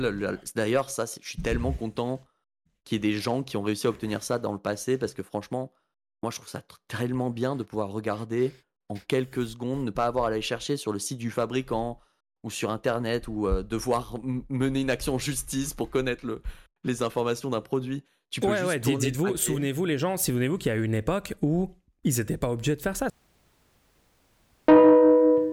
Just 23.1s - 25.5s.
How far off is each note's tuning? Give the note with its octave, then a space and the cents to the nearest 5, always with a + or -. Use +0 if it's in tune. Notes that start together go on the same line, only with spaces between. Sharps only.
D#4 +0 B4 -10